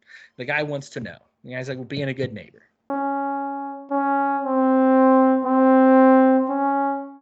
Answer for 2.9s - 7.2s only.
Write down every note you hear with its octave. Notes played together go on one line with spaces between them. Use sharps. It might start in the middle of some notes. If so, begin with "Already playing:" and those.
Already playing: C#4
C#4
C4
C4
C#4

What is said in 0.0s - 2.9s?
The guy wants to know. The guy's like, well, being a good neighbor.